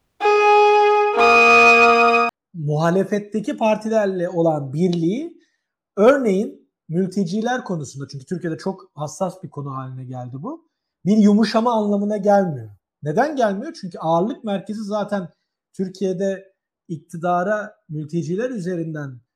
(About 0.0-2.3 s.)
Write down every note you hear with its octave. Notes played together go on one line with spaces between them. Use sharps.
G#4
A#3 D#6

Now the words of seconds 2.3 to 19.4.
muhalefetteki partilerle olan birliği örneğin mülteciler konusunda çünkü Türkiye'de çok hassas bir konu haline geldi bu. Bir yumuşama anlamına gelmiyor. Neden gelmiyor? Çünkü ağırlık merkezi zaten Türkiye'de iktidara mülteciler üzerinden